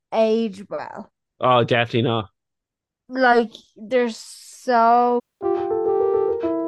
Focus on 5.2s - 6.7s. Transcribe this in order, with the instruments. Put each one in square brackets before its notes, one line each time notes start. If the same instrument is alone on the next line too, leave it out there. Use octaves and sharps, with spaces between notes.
[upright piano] F4 [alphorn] G4
[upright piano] G4
A4
[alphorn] G4 [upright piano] A4
[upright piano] A#4
A4
A#4
E4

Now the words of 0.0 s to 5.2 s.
age well. Oh, definitely not. Like, there's so